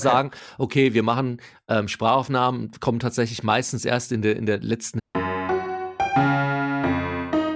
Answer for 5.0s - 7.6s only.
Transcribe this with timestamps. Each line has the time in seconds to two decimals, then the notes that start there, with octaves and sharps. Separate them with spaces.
5.15 F#2
5.49 F#4
6.00 G5
6.16 C#3
6.83 F2
7.33 D#4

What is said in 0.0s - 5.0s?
sagen, okay, wir machen ähm, Sprachaufnahmen, kommen tatsächlich meistens erst in der, in der letzten